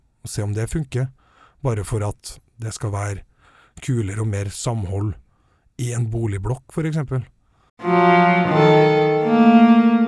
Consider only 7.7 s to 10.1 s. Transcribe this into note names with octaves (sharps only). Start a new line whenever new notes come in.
F3 F#3
D#3 A4
A3 A#3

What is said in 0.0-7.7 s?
og se om det funker, bare for at det skal være kulere og mer samhold i en boligblokk, for eksempel.